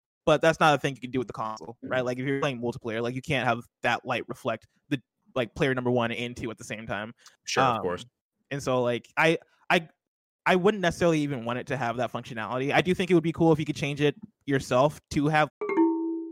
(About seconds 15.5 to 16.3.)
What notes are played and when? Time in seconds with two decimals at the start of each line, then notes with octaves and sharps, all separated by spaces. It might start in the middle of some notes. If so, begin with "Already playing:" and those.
15.61 G#4
15.69 G4
15.77 E4